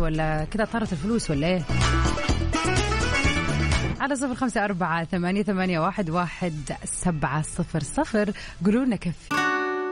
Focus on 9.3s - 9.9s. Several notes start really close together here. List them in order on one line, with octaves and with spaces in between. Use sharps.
D4 C#5 F#4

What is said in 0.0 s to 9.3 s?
ولا كذا طارت الفلوس ولا إيه؟ على صفر خمسة أربعة ثمانية, ثمانية واحد, واحد سبعة صفر صفر. قولوا لنا كيف